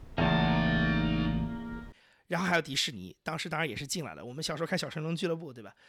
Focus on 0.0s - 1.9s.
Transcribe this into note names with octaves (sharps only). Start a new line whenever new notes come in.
A1 E2 C#3 A#3 D#4 A5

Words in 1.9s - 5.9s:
然后还有迪士尼，当时当然也是进来了。我们小时候看小神龙俱乐部，对吧？